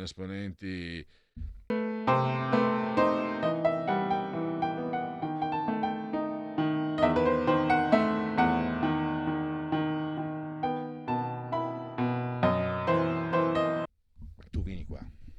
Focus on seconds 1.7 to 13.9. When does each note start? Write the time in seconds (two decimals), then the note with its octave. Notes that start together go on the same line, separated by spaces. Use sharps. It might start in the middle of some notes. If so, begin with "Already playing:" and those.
Already playing: A3 B4
2.07 C3 C5
2.52 A3 B4
2.97 D#4 C5
3.43 E3 D#5
3.65 E5
3.87 G3 F#5
4.10 G5
4.33 E3
4.62 G5
4.77 B3
4.93 F#5
5.22 D#3 G5
5.42 G5
5.52 A5
5.68 A3
5.83 G5
6.13 D#4
6.58 D#3
6.98 D#5
7.02 E2 E5
7.16 B4
7.25 C5
7.47 D#3 C5
7.70 F#5
7.92 A3 E5
8.38 E2 F#5
8.83 D#3
9.27 D#3
9.72 D#3
10.17 D#3
10.63 B3 G5
11.08 B2 A5
11.52 E4 B5
11.98 B2
12.43 F#2 D#5
12.87 E3 C5
13.33 E3 C5
13.55 D#5